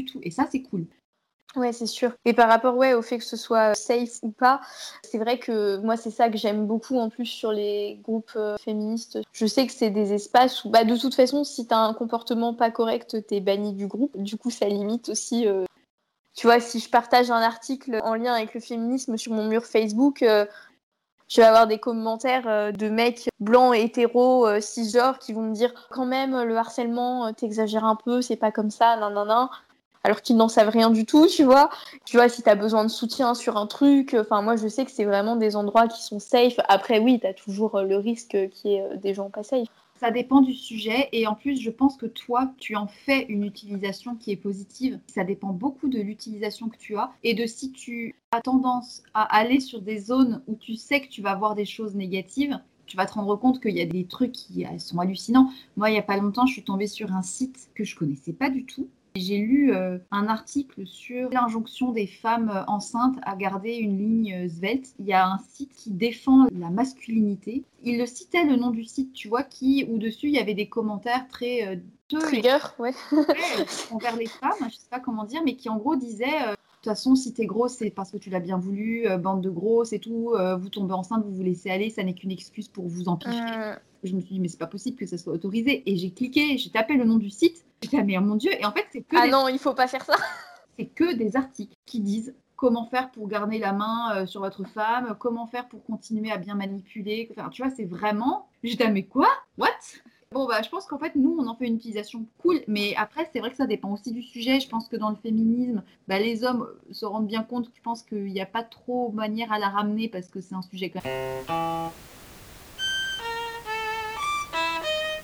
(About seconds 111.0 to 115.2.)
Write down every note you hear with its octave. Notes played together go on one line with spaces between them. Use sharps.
C3
E3
G6
A#4
A4
D6
E4
D#5